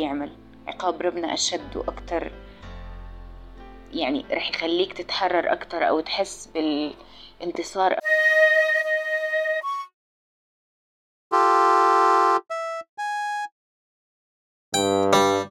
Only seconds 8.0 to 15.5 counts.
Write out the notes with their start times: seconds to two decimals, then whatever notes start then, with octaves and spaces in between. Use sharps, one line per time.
8.02 D#5
8.83 D#5
9.62 C#6
11.32 F4 G4 A4
12.50 E5
12.98 G#5
14.74 G2 G5
15.13 G3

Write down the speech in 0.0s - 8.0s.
يعمل. عقاب ربنا أشد وأكتر. يعني رح يخليك تتحرر أكتر أو تحس بالانتصار